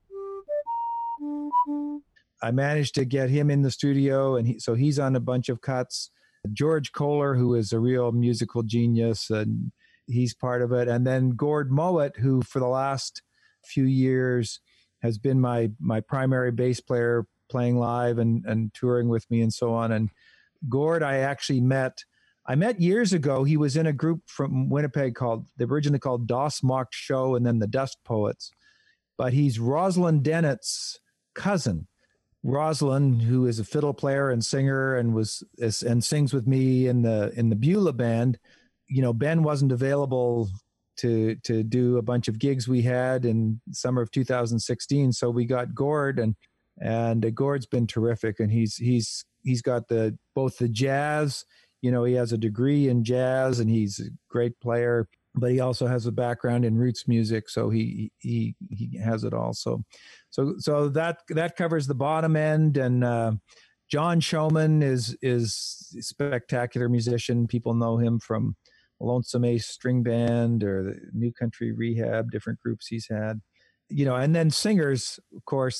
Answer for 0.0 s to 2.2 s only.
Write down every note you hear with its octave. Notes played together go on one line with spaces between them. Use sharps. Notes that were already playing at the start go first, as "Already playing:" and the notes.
G4
D5
A#5
D4
B5
D4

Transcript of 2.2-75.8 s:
I managed to get him in the studio, and he, so he's on a bunch of cuts. George Koller, who is a real musical genius, and he's part of it. And then Gord Mowat, who for the last few years has been my my primary bass player, playing live and and touring with me and so on. And Gord, I actually met. I met years ago. He was in a group from Winnipeg called, they originally called Das Macht Show and then the Dust Poets. But he's Rosalind Dennett's cousin. Rosalind, who is a fiddle player and singer and was and sings with me in the in the Beulah band. You know, Ben wasn't available to to do a bunch of gigs we had in summer of 2016, so we got Gord and and Gord's been terrific, and he's he's he's got the both the jazz. You know, he has a degree in jazz, and he's a great player but he also has a background in roots music, so he he he has it all. So, so so that that covers the bottom end, and uh, John Showman is is spectacular musician. People know him from Lonesome Ace String Band or the New Country Rehab, different groups he's had. You know, and then singers, of course.